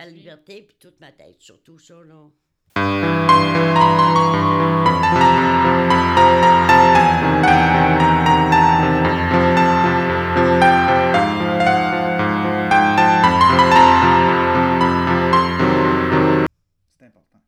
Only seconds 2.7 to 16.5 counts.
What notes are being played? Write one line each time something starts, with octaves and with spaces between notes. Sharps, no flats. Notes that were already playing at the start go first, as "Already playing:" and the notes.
G2
E3
G2 C6
E3
A#5
G2 B5
C6
E3
C#6
G2
E3
F2 B5
A5
C3 F3
A#5
F2
C3 F3
F2 B5
C3 F3 A#5
F2 A#5
C3 F3 A5
E2 G#5
C3 D#3
F#5
E2 G5
C3 D#3
E2 A#5
C3 D#3 A#5
E2 A5
C3 D#3
F2
C3 F3
F2 A5
C3 F3
F2
C3 F3
F2 G5
C3 F3
G#2 F5
F3
F5
G#2 F#5
F3
G#2
F3
G#2 G5
F3 A5
F2 B5
C6
C3 F3
B5
A5
F2 A#5
C3 F3
F2
C3 F3
F2 B5
C3 F3
F2 C6
C3 D#3 F#3
F2
C3 D#3 F#3